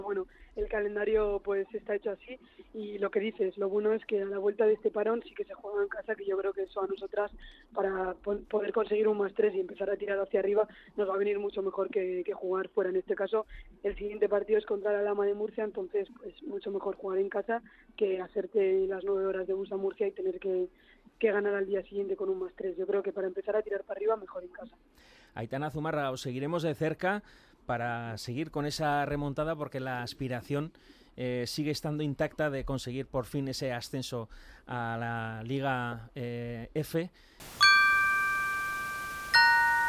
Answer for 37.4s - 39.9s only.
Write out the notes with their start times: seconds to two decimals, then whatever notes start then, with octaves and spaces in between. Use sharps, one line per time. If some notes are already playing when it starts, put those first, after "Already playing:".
37.61 D6 G6 D7
39.34 A#5 F#6 A#6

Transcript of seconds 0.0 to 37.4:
bueno, el calendario pues está hecho así y lo que dices, lo bueno es que a la vuelta de este parón sí que se juega en casa, que yo creo que eso a nosotras para poder conseguir un más tres y empezar a tirar hacia arriba nos va a venir mucho mejor que, jugar fuera. En este caso, el siguiente partido es contra la Lama de Murcia, entonces pues mucho mejor jugar en casa que hacerte las nueve horas de bus a Murcia y tener que, que ganar al día siguiente con un más tres. Yo creo que para empezar a tirar para arriba, mejor en casa. Aitana Zumarra, os seguiremos de cerca para seguir con esa remontada porque la aspiración eh, sigue estando intacta de conseguir por fin ese ascenso a la Liga eh, F.